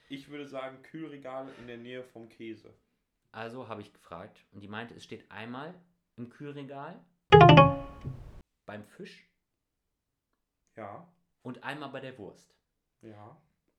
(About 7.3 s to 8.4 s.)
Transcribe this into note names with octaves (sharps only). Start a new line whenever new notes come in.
G#4
F4
D4
C#4